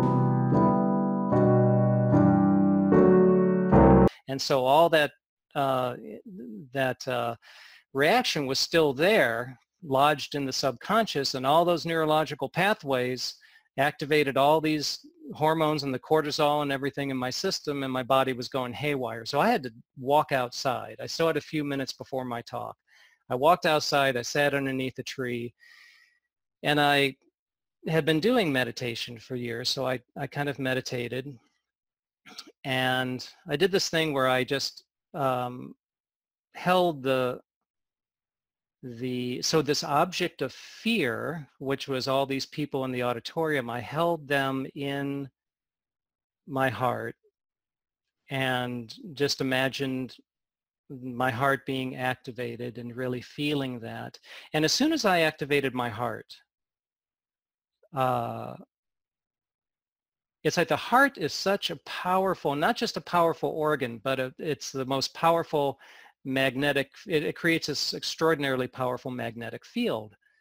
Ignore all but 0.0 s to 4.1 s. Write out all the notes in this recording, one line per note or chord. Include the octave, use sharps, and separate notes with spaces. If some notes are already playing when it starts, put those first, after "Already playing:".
Already playing: C3 E3 G3 B3 F#4
D3 G3 B3 E4
B2 G3 D4 F#4
G2 E3 G3 D4
D3 F#3 A3 D4 F#4
C2 C3 F#3 A3 C4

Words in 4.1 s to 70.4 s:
And so all that, uh, that uh, reaction was still there, lodged in the subconscious and all those neurological pathways activated all these hormones and the cortisol and everything in my system and my body was going haywire. So I had to walk outside. I still had a few minutes before my talk. I walked outside, I sat underneath a tree, and I had been doing meditation for years, so I, I kind of meditated. And I did this thing where I just um, held the the so this object of fear, which was all these people in the auditorium, I held them in my heart and just imagined my heart being activated and really feeling that. And as soon as I activated my heart, uh, it's like the heart is such a powerful, not just a powerful organ, but a, it's the most powerful magnetic, it, it creates this extraordinarily powerful magnetic field